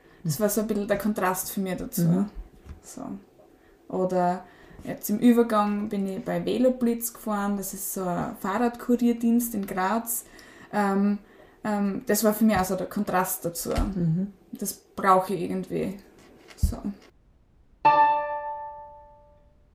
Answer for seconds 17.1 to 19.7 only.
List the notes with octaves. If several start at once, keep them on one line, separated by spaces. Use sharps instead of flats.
D5 A5